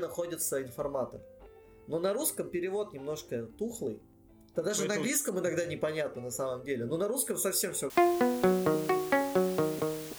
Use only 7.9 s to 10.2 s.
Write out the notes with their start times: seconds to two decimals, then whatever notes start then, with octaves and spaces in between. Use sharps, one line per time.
7.97 F4
8.21 B3
8.44 F#3
8.66 D#3
8.89 F#4
9.12 C#4
9.35 F#3
9.58 D#3
9.82 D#3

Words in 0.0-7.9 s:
находится информатор. Но на русском перевод немножко тухлый. Да даже Поэтому... на английском иногда непонятно на самом деле. Но на русском совсем все